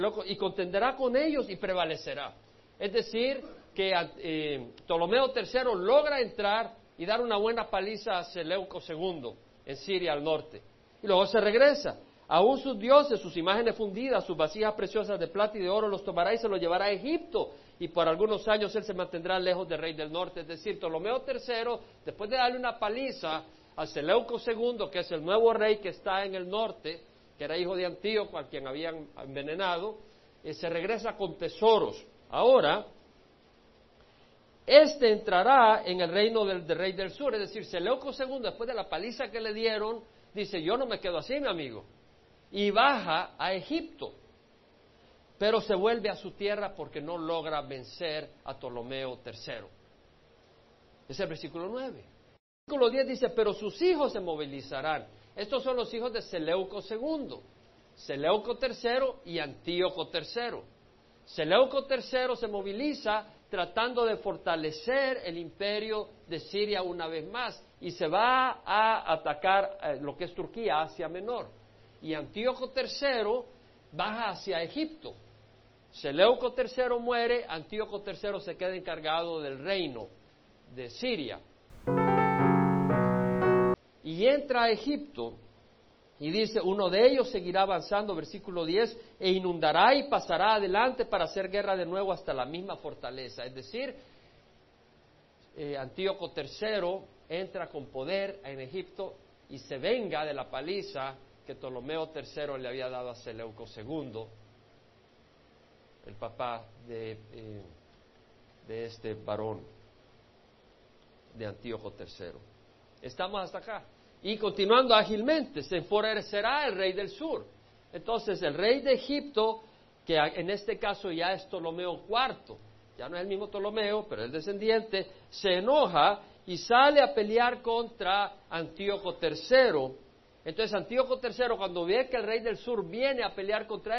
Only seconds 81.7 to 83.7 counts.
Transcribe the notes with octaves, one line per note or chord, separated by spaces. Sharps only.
C#3 F#3 B4
A4
G4
A4
C#3 F#3 G4
B2 F#3
B2 F#3 F#4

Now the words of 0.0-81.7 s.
y contenderá con ellos y prevalecerá. Es decir, que eh, Ptolomeo III logra entrar y dar una buena paliza a Seleuco II en Siria al norte. Y luego se regresa. Aún sus dioses, sus imágenes fundidas, sus vasijas preciosas de plata y de oro los tomará y se los llevará a Egipto. Y por algunos años él se mantendrá lejos del rey del norte. Es decir, Ptolomeo III, después de darle una paliza a Seleuco II, que es el nuevo rey que está en el norte, que era hijo de Antíoco, al quien habían envenenado, y se regresa con tesoros. Ahora, este entrará en el reino del, rey del sur, es decir, Seleuco II, después de la paliza que le dieron, dice, yo no me quedo así, mi amigo, y baja a Egipto, pero se vuelve a su tierra porque no logra vencer a Ptolomeo III. Es el versículo 9. Versículo 10 dice, pero sus hijos se movilizarán. Estos son los hijos de Seleuco II, Seleuco III y Antíoco III. Seleuco III se moviliza tratando de fortalecer el imperio de Siria una vez más y se va a atacar eh, lo que es Turquía, Asia Menor. Y Antíoco III baja hacia Egipto. Seleuco III muere, Antíoco III se queda encargado del reino de Siria